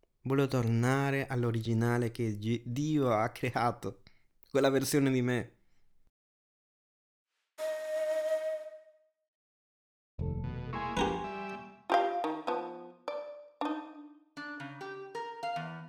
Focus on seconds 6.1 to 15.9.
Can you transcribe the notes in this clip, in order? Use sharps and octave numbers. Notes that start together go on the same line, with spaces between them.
D#5
F1 D#2 A4
B2
G#3 A#3 E4 G#5 C6 C#6
F3 G4 A#4 B4
G3 E5
F4 G4 F5
D#3
F3 B3
D5
D4 D#4
D4
C#3
G4
A#4
F5
E2